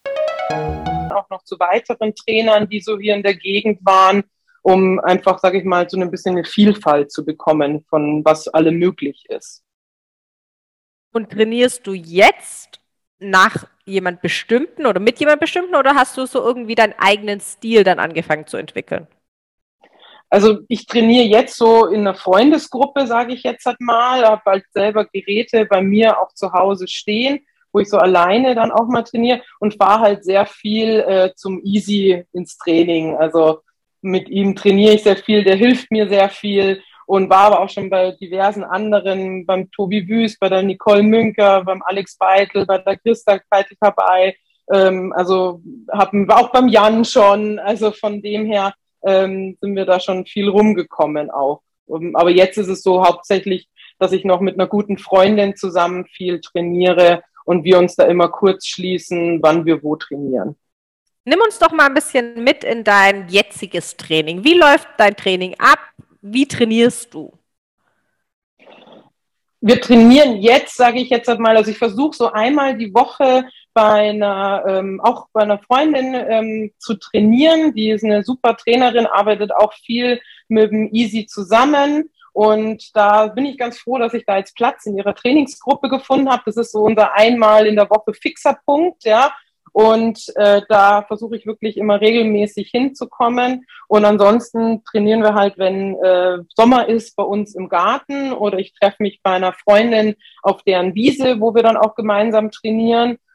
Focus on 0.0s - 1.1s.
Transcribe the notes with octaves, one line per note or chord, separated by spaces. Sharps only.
C#5
D#5
E5
F#5
D#3 G#5
D#2
E3 F#5